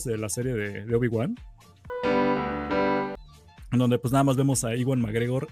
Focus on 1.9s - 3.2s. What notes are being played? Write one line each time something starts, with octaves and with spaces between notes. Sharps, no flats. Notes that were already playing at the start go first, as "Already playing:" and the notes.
Already playing: B4
D3 G3 B3
D2
D3 G3 B3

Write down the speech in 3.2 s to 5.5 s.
En donde pues nada más vemos a Iwan McGregor